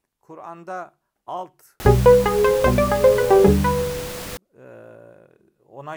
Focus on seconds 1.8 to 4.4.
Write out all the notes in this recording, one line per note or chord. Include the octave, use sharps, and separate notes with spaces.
B1 B2 G3 G#4
B4
G#4
C5
C2 B2 G3 C5
D5
G#4
C5
B4
G4
D#2 D3 G3 G#4
B4